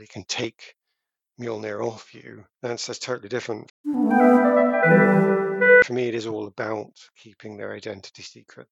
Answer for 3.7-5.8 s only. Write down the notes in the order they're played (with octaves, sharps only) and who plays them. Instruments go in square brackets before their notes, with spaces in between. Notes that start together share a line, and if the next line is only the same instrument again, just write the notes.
[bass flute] D4
B3
A3
[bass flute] B3 [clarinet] G5
[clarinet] E5
D5
E5
G5
[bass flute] E3 [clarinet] B4
[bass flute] G3 [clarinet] A4
[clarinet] B4